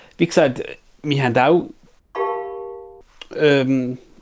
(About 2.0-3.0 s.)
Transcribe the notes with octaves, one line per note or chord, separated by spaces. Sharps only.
G4 A#4 F5 A5 B5 C#6